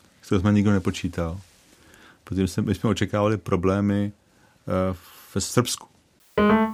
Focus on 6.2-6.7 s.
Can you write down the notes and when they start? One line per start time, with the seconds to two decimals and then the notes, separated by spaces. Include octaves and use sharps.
6.38 G#3
6.49 A3